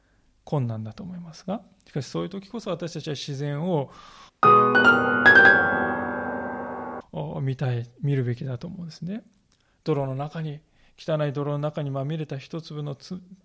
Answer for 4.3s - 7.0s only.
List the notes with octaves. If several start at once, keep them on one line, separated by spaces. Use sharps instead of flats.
B2 G#3 B3 D#6
F#6
F6
G#6
G6
G#6